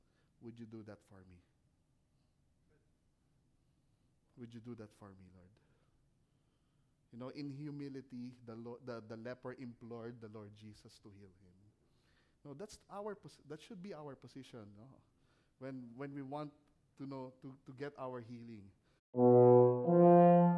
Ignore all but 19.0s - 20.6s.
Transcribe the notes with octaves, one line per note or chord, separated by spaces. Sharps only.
B2
F3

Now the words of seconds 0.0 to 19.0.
would you do that for me? Would you do that for me, Lord? You know, in humility, the, the, the leper implored the Lord Jesus to heal him. No, that's our that should be our position. No? When when we want to know to, to get our healing.